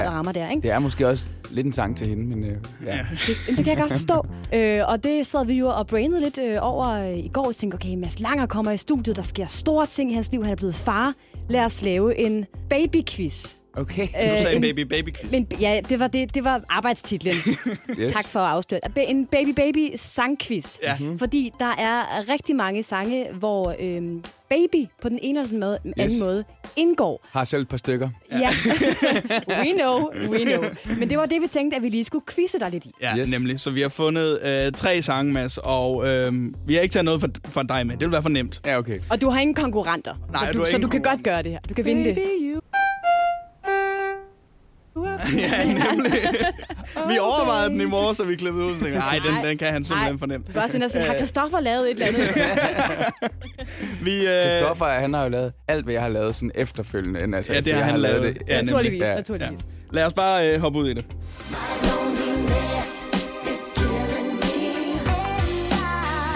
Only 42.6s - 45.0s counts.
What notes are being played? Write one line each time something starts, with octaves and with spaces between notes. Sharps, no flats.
G5
F5
G4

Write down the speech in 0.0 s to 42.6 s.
der rammer der, ikke? Det er måske også lidt en sang til hende, men øh, ja. Ja. Det, det kan jeg godt forstå. øh, og det sad vi jo og brainede lidt øh, over øh, i går. og tænkte, okay, Mads Langer kommer i studiet. Der sker store ting i hans liv. Han er blevet far. Lad os lave en babyquiz. Okay. Du sagde en, baby, baby quiz. men, ja, det var, det, det var arbejdstitlen. Yes. Tak for at afsløre. En baby baby sangquiz. Ja. Mhm. Fordi der er rigtig mange sange, hvor øhm, baby på den ene eller den måde, anden Yes. måde indgår. Har selv et par stykker. Ja. we know, we know. Men det var det, vi tænkte, at vi lige skulle quizze dig lidt i. Ja, Yes. nemlig. Så vi har fundet øh, tre sange, Mads, og øh, vi har ikke taget noget for, for dig med. Det vil være for nemt. Ja, okay. Og du har ingen konkurrenter. Nej, så du du, så ingen du kan godt gøre det her. Du kan vinde det.